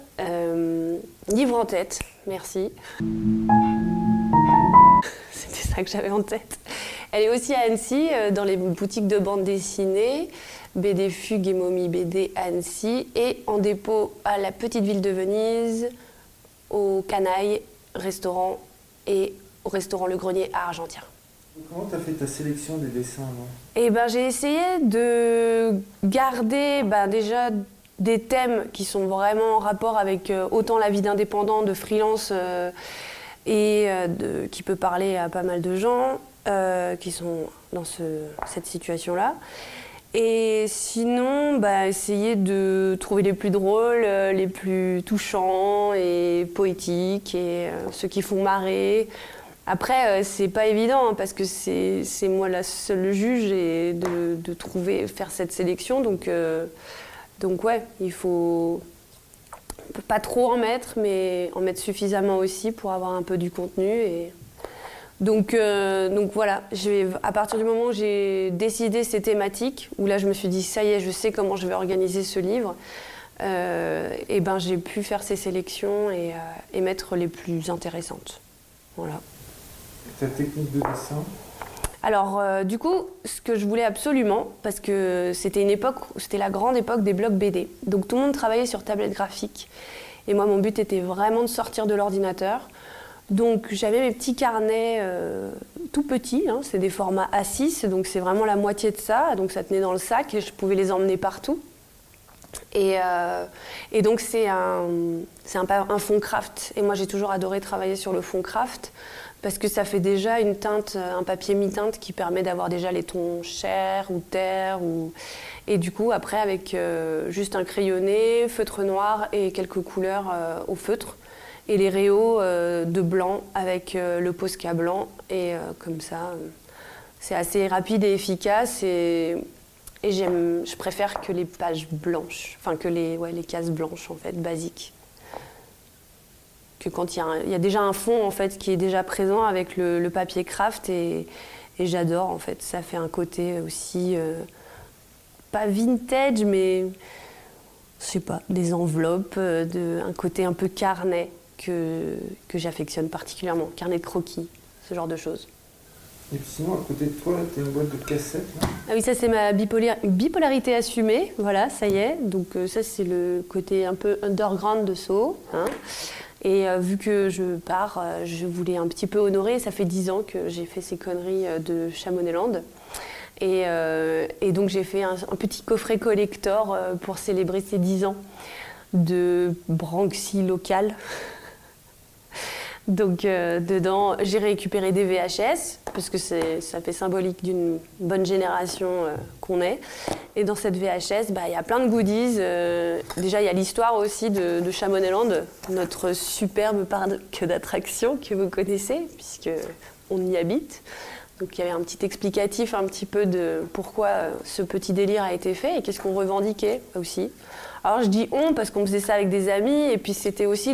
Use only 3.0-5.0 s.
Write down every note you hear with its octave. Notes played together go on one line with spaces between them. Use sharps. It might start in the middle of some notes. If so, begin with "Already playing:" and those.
Already playing: A2 E3
A2
A2 G#5
F3
A2
D#3 A#5
A#5
A5
F#3
B5